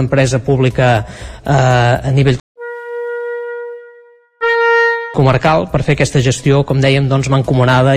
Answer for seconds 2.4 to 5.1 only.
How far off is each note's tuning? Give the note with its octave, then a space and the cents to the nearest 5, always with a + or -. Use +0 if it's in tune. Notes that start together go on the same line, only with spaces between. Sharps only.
A#4 +40
A#4 -5